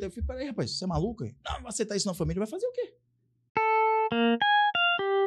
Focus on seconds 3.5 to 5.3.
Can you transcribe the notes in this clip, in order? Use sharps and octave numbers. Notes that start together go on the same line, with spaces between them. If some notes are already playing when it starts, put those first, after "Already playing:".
A4
A#3
G#5
F5
G4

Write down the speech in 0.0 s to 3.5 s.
Eu falei, peraí, rapaz, você é maluco? aí? Não, vai aceitar isso na família, vai fazer o quê?